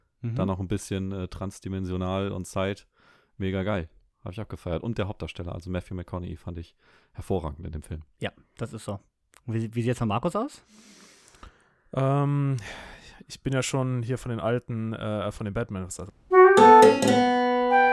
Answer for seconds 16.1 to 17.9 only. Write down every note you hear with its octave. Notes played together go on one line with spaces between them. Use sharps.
F#4
G4
B3 A4
C#4
C#4
B3
G5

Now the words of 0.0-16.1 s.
Mhm. dann noch ein bisschen äh, transdimensional und Zeit. Mega geil. Habe ich abgefeiert. Und der Hauptdarsteller, also Matthew McConaughey, fand ich hervorragend in dem Film. Ja, das ist so. Wie, wie sieht es von Markus aus? Ähm, ich bin ja schon hier von den alten, äh, von den Batman, was ist das,